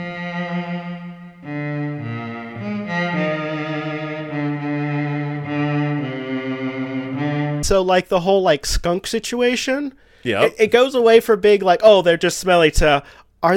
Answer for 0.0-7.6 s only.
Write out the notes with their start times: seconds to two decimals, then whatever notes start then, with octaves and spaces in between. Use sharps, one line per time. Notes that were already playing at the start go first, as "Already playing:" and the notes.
Already playing: F3
1.44 D3
2.01 A#2
2.58 G#3
2.87 F3
3.16 D#3
4.30 D3
4.59 D3
5.45 D3
6.01 C3
7.16 D3